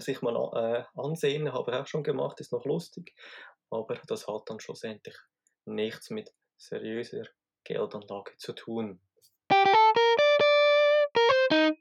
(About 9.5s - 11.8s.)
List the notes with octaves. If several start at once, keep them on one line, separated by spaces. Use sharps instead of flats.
G4
G4
A4
A#4
D5
D5
A#4
C5
D#4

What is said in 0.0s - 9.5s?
sich mal äh, ansehen, habe ich auch schon gemacht, ist noch lustig, aber das hat dann schlussendlich nichts mit seriöser Geldanlage zu tun.